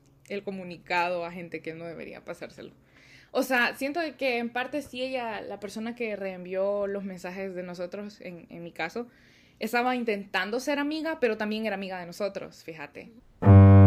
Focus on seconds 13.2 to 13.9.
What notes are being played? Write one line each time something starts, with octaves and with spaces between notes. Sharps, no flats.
G2